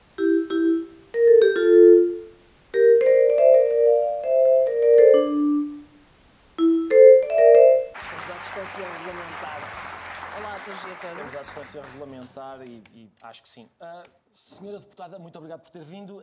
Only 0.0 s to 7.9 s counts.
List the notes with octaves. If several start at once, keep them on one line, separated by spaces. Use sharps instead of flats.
E4 G4
E4 G4
A#4
A4
G4
F4 A4
G4 A#4
C5
A#4 D5
D5
C5 E5
A#4 D5
A#4 D5
D5 F5
D5 F5
C5 E5
C5 E5
A#4 D5
A#4 D5
D5
A4 C5
D4
E4
A4 C5
D5
E5
A#4 D5
C5 E5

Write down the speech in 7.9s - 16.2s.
Estamos à distância regulamentar. Olá a todos e a todas. Estamos à distância regulamentar e, e acho que sim. Ah, senhora deputada, muito obrigado por ter vindo.